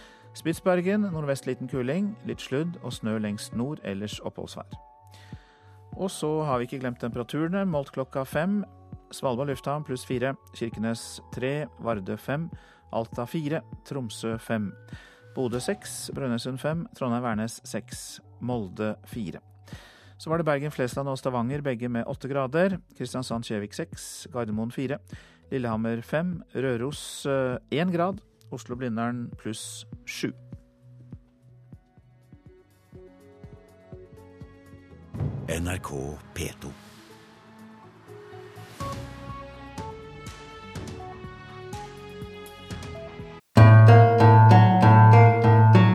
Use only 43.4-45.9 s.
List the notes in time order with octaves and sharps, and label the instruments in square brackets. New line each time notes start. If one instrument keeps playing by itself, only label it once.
[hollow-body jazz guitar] A2
A#3
A2
F#3
A2
A#3
A2
F#3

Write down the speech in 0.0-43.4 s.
Spitsbergen nordvest liten kuling, litt sludd og snø lengst nord, ellers oppholdsvær. Og så har vi ikke glemt temperaturene, målt klokka fem. Svalbard lufthavn pluss fire, Kirkenes tre, Vardø fem, Alta fire, Tromsø fem. Bodø seks, Brønnøysund fem, Trondheim-Værnes seks, Molde fire. Så var det Bergen, Flesland og Stavanger, begge med åtte grader. Kristiansand-Kjevik seks, Gardermoen fire, Lillehammer fem, Røros én grad, Oslo-Blindern pluss 7. NRK P2.